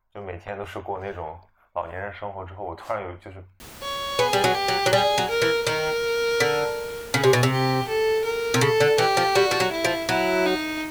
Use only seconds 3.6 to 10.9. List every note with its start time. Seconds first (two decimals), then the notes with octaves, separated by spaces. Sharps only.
3.82 C#5
4.19 B3 G#4
4.33 G3
4.44 F#3
4.55 G4
4.68 F#3
4.86 F#3
4.93 G3 G#4
5.18 F#3
5.30 A#4
5.42 E3
5.66 D#3 A#4
6.40 D3
7.14 C#3 G#4
7.24 C3
7.33 B2
7.43 C3
7.52 G4
7.88 A4
8.24 A#4
8.54 C3
8.61 C#3 A4
8.80 D3
8.98 E3 G4
9.17 F3
9.35 G3 F#4
9.51 F3
9.60 F#3
9.72 E4
9.85 F3
10.09 F#3 E4
10.46 D#4